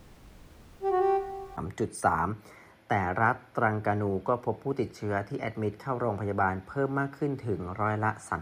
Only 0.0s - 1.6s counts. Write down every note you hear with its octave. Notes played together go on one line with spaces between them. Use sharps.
G4
F#4
G4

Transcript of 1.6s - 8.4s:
3.3 แต่รัฐตรังกานูก็พบผู้ติดเชื้อที่แอดมิดเข้าโรงพยาบาลเพิ่มมากขึ้นถึงร้อยละ